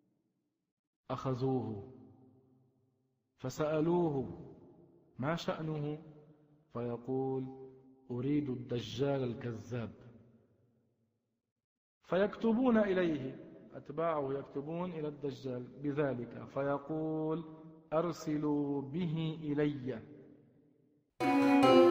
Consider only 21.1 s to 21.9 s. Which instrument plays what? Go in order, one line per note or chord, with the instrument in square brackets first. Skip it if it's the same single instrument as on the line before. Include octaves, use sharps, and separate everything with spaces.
[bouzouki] B3 [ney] C#4 F4
[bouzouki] B3
[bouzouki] C4 [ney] F4 G4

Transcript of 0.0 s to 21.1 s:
أخذوه فسألوه ما شأنه؟ فيقول أريد الدجال الكذاب. فيكتبون إليه أتباعه يكتبون إلى الدجال بذلك. فيقول أرسلوا به إلي.